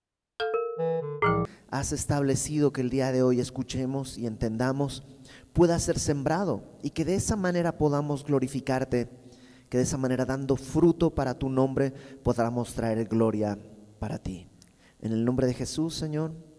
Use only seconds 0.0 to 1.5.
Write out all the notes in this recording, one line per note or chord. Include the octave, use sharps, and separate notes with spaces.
A4 F5 F6
A#4
E3
D3
C2 A2 E3 F3 G#4 G5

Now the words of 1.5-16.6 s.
has establecido que el día de hoy escuchemos y entendamos pueda ser sembrado y que de esa manera podamos glorificarte, que de esa manera dando fruto para tu nombre podamos traer gloria para ti. En el nombre de Jesús, Señor.